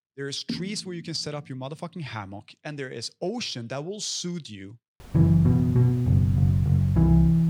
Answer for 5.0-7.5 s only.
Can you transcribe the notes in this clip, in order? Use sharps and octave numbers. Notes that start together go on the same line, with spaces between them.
F#1 E3
B2
B2
F#1
F#1
F#1
C2 E3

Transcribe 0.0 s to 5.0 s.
There's trees where you can set up your motherfucking hammock, and there is ocean that will soothe you